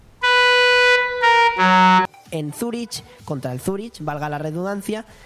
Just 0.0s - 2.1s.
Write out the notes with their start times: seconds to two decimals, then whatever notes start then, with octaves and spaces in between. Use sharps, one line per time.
0.23 B4
1.22 A#4
1.58 F#3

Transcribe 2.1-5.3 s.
en Zurich contra el Zurich, valga la redundancia,